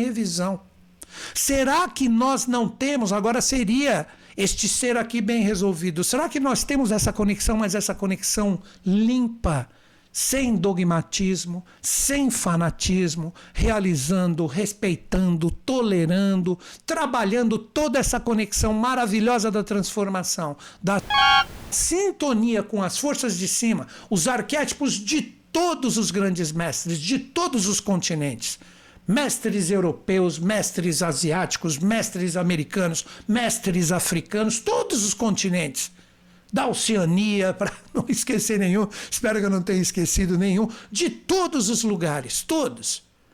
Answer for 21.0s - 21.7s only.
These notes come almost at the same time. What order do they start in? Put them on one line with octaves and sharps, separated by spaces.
G#5 C#6 G5 F6